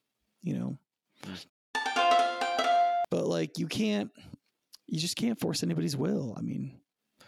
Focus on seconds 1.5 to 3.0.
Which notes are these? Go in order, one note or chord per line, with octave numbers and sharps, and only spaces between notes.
A5
G5
F4 C5 F5
E5
F5
G5
E5
F5